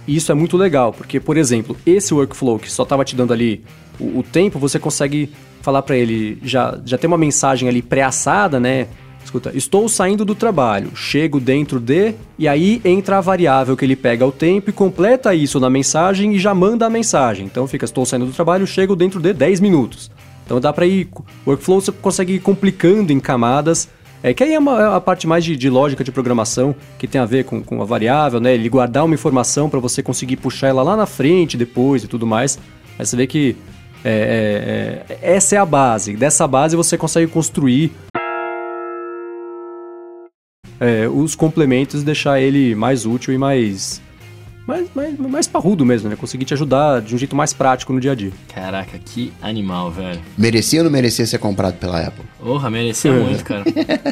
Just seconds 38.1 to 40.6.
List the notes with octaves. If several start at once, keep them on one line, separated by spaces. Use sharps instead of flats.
F4 A#4 E5 F5 G#5